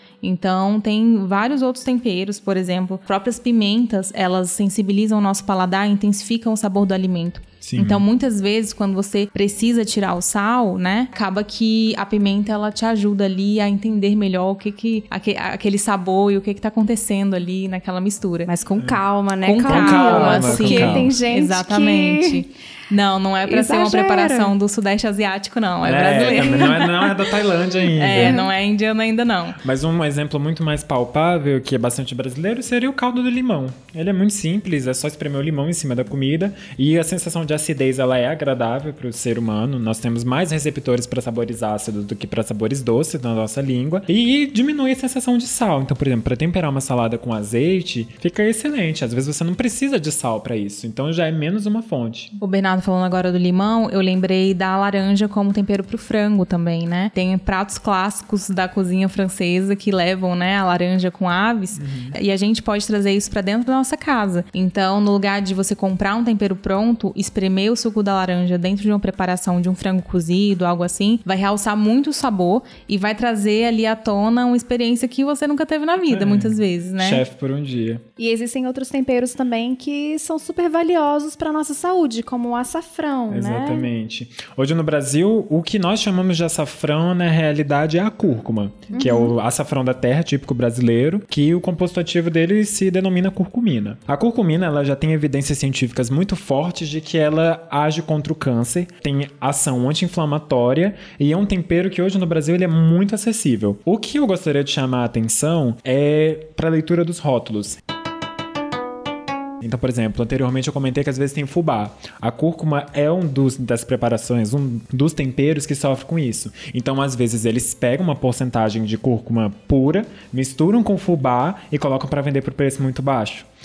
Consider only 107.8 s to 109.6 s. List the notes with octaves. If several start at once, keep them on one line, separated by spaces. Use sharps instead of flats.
E4
E4
E4
E4
D4
B3
D4
C#4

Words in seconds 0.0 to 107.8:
Então, tem vários outros temperos, por exemplo, próprias pimentas, elas sensibilizam o nosso paladar, intensificam o sabor do alimento. Sim. Então, muitas vezes, quando você precisa tirar o sal, né, acaba que a pimenta ela te ajuda ali a entender melhor o que que aque- aquele sabor e o que que tá acontecendo ali naquela mistura. Mas com calma, né? Com Calma, calma, com porque calma. tem gente Exatamente. que... Não, não é pra ser uma preparação do sudeste asiático, não. É, É, brasileiro. não é, não é da Tailândia ainda. É, não é indiano ainda, não. Mas um exemplo muito mais palpável, que é bastante brasileiro, seria o caldo do limão. Ele é muito simples, é só espremer o limão em cima da comida e a sensação de acidez ela é agradável para o ser humano. Nós temos mais receptores para sabores ácidos do que para sabores doces na nossa língua e diminui a sensação de sal. Então, por exemplo, para temperar uma salada com azeite, fica excelente. Às vezes você não precisa de sal para isso, então já é menos uma fonte. O Bernardo falando agora do limão, eu lembrei da laranja como tempero pro frango também, né? Tem pratos clássicos da cozinha francesa que levam, né, a laranja com aves, e a gente pode trazer isso pra dentro da nossa casa. Então, no lugar de você comprar um tempero pronto, espremer o suco da laranja dentro de uma preparação de um frango cozido, algo assim, vai realçar muito o sabor e vai trazer ali à tona uma experiência que você nunca teve na vida, É. muitas vezes, né? Chefe por um dia. E existem outros temperos também que são super valiosos para nossa saúde, como o açafrão, né? Exatamente. Hoje no Brasil, o que nós chamamos de açafrão, na realidade, é a cúrcuma, que é o açafrão da terra, típico brasileiro, que o composto ativo dele se denomina curcumina. A curcumina, ela já tem evidências científicas muito fortes de que ela age contra o câncer, tem ação anti-inflamatória e é um tempero que hoje no Brasil ele é muito acessível. O que eu gostaria de chamar a atenção é para a leitura dos rótulos.